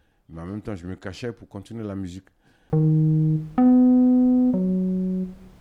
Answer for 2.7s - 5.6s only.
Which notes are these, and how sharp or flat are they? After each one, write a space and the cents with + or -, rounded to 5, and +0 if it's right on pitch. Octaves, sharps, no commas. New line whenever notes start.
D#3 +5
B3 +30
F#3 +5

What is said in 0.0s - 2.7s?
Mais en même temps, je me cachais pour continuer la musique.